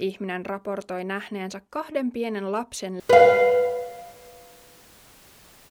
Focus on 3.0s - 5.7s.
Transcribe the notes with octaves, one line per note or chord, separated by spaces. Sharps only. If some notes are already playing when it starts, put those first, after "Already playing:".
B4 F5